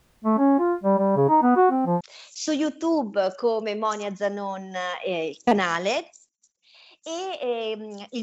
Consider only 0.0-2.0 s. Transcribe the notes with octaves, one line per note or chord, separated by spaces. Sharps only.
A3
C#4
F4
G3
G3
C#3
D#4
B3
F#4
C4
F3